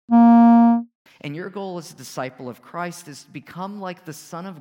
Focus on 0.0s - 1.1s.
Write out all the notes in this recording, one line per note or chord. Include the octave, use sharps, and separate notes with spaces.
A#3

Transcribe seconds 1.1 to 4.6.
And your goal as a disciple of Christ is to become like the Son of